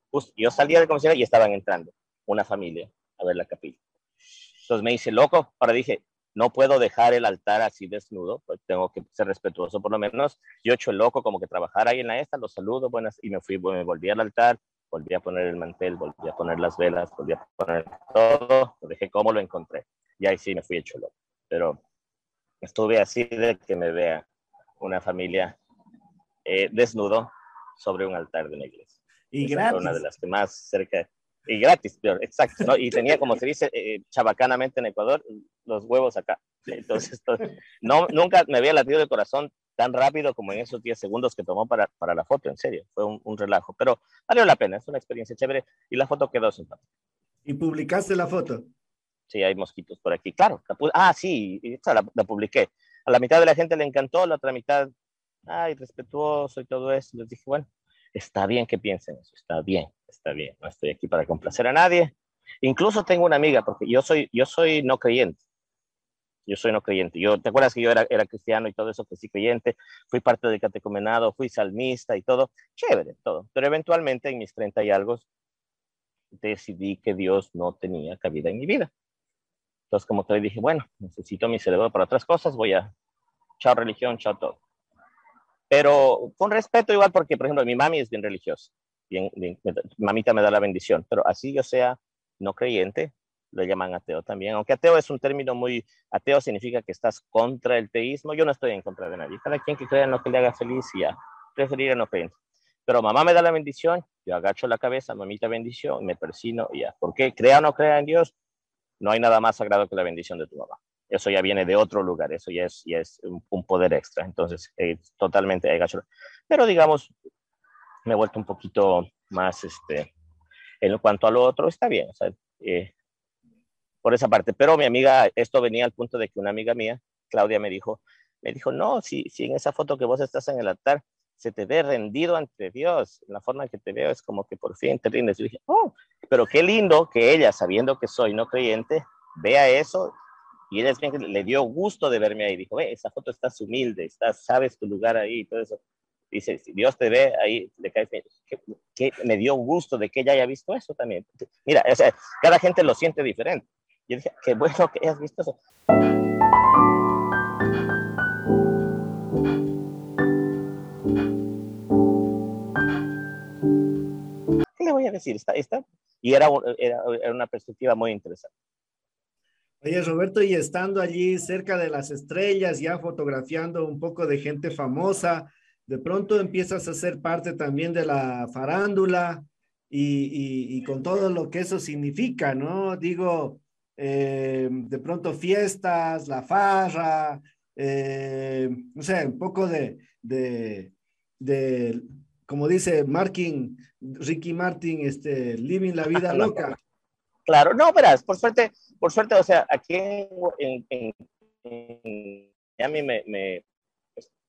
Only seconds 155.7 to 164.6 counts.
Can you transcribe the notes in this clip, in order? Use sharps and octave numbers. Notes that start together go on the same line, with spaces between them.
A2 F#3 B3 D4 E5
A5
B5
C6
A2 F#3 B3 D4 D6
G6
A2 E3 G3 B3 A6
G6
F#6
A2 E3 G3 B3
D3 G3 B3 D4
D3 G3 B3 D4 A6
A2 G3 D4
A2 G3 D4
D3 G3 D4 G6
D3 G3 D4
D3 A3 E4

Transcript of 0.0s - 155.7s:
Yo salía del confesionario y estaban entrando una familia a ver la capilla. Entonces me hice loco, ahora dije, no puedo dejar el altar así desnudo, pues tengo que ser respetuoso por lo menos. Yo hecho el loco como que trabajar ahí en la esta, los saludo, buenas, y me fui, me volví al altar, volví a poner el mantel, volví a poner las velas, volví a poner todo, lo dejé como lo encontré. Y ahí sí me fui hecho loco. Pero estuve así de que me vea una familia eh, desnudo sobre un altar de una iglesia. Y gratis. Una de las que más cerca y gratis, peor, exacto, ¿no? Y tenía, como se dice eh, chabacanamente en Ecuador, los huevos acá. Entonces, no, nunca me había latido el corazón tan rápido como en esos 10 segundos que tomó para, para la foto, en serio, fue un, un, relajo, pero valió la pena, es una experiencia chévere y la foto quedó simpática. ¿Y publicaste la foto? Sí, hay mosquitos por aquí, claro. ah, sí, la, la publiqué. A la mitad de la gente le encantó, la otra mitad, ay, respetuoso y todo eso. Les dije, bueno, está bien que piensen eso, está bien, está bien, no estoy aquí para complacer a nadie. Incluso tengo una amiga, porque yo soy, yo soy no creyente. Yo soy no creyente. Yo, ¿Te acuerdas que yo era, era cristiano y todo eso, que sí creyente? Fui parte del catecumenado, fui salmista y todo. Chévere, todo. Pero eventualmente en mis 30 y algo decidí que Dios no tenía cabida en mi vida. Entonces, como te dije, bueno, necesito mi cerebro para otras cosas, voy a, chao religión, chao todo pero con respeto igual porque, por ejemplo, mi mami es bien religiosa, bien, mamita me da la bendición, pero así yo sea no creyente, lo llaman ateo también, aunque ateo es un término muy, ateo significa que estás contra el teísmo, yo no estoy en contra de nadie, cada quien que crea en lo que le haga feliz y ya, preferir no creyente. Pero mamá me da la bendición, yo agacho la cabeza, mamita bendición, me persino y ya. porque Crea o no crea en Dios, no hay nada más sagrado que la bendición de tu mamá eso ya viene de otro lugar, eso ya es, ya es un, poder extra. Entonces, eh, totalmente hay gacho. Pero digamos, me he vuelto un poquito más, este, en cuanto a lo otro, está bien, o sea, eh, por esa parte. Pero mi amiga, esto venía al punto de que una amiga mía, Claudia, me dijo, me dijo, no, si, si en esa foto que vos estás en el altar, se te ve rendido ante Dios, la forma en que te veo es como que por fin te rindes. Y dije, oh, pero qué lindo que ella, sabiendo que soy no creyente, vea eso y ella le dio gusto de verme ahí. Dijo, ve, esa foto estás humilde, estás, sabes tu lugar ahí y todo eso. Dice, si Dios te ve ahí, le cae que, que, me dio gusto de que ella haya visto eso también. Mira, o sea, cada gente lo siente diferente. Y dije, qué bueno que hayas visto eso.